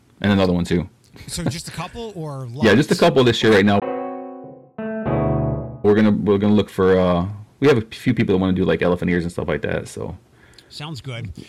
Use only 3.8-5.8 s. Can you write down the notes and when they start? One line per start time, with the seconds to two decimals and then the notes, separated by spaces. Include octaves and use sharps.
3.82 C4 F#4 B4 C#5
4.78 A3
5.06 D2 B2 E4 G#4 C#5 F#5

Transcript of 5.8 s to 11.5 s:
We're gonna we're gonna look for. Uh, we have a few people that want to do like elephant ears and stuff like that. So Sounds good.